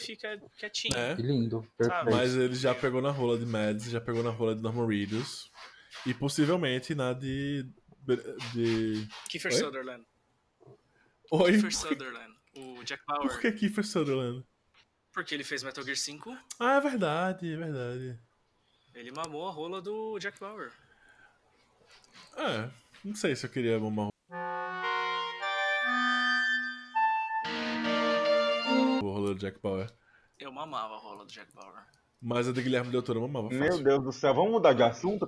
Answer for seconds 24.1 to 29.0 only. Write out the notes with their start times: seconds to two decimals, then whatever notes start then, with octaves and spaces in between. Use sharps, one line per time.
24.31 F3 F#4
24.82 A#4 C6
25.42 D5 G5 A6
25.84 B3 G6
26.95 A5
27.46 F3 A#3 B3 D#4
27.85 F3 D5
28.26 F5
28.66 A#3 C4 A#5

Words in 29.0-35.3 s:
o rola do Jack Power. Eu mamava a rola do Jack Bauer. Mas a de Guilherme Del Toro eu mamava Meu fácil. Deus do céu, vamos mudar de assunto,